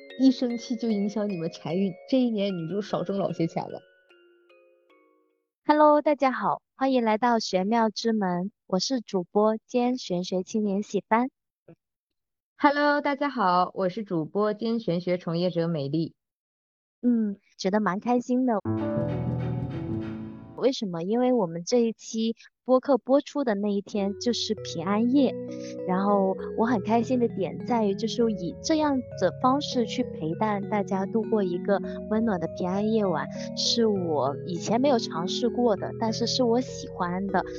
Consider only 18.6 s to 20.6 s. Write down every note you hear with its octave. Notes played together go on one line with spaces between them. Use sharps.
A2
D4
E1
F#3
E1
F#3
F#1
E3
A2